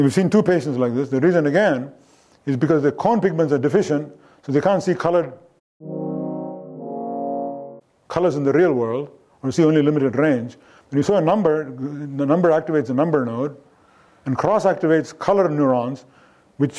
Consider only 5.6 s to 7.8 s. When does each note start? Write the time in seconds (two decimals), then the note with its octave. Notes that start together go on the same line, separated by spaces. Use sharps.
5.82 D#3 F#3 C4
6.75 C#3 F3 A#3 C#4 F4